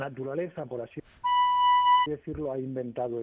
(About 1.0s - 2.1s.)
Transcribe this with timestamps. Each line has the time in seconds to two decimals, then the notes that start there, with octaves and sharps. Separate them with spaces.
1.24 B5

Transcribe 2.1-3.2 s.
decirlo, ha inventado